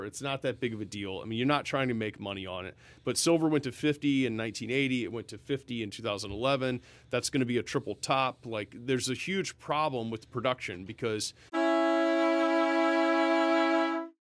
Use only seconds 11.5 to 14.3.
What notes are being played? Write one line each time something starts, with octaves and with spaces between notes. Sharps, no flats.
C#4 E4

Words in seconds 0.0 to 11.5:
It's not that big of a deal. I mean, you're not trying to make money on it. But silver went to 50 in 1980. It went to 50 in 2011. That's going to be a triple top. Like there's a huge problem with production because